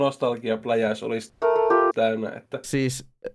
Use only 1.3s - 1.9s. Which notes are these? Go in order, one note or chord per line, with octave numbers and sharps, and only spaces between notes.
A3 A#4
A3
F4 G4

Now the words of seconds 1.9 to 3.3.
täynnä, että Siis